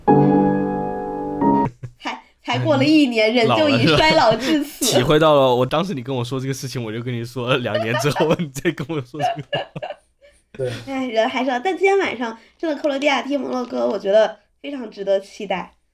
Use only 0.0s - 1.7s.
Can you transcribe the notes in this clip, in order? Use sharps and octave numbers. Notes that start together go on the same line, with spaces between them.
D3 G3 B3 G#5
C#3 E3 G#3 C#4 A#5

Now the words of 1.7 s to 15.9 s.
才才过了一年，人就已衰老至此。体会到了，我当时你跟我说这个事情，我就跟你说，两年之后你再跟我说这个。对， 哎，人还是要，但今天晚上真的克罗地亚踢摩洛哥，我觉得非常值得期待，